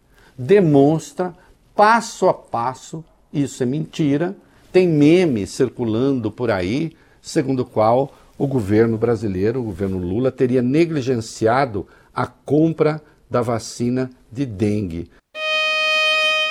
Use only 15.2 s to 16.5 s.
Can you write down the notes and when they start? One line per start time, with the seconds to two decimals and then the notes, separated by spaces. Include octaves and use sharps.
15.39 D#5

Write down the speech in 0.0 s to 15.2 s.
demonstra passo a passo, isso é mentira, tem meme circulando por aí, segundo o qual o governo brasileiro, o governo Lula, teria negligenciado a compra da vacina de dengue.